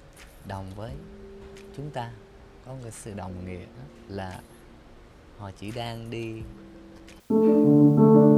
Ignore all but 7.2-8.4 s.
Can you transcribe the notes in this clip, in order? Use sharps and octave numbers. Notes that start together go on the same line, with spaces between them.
A3
D4
D3
D3
A3
D4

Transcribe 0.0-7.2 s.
đồng với chúng ta. Có một sự đồng nghĩa là họ chỉ đang đi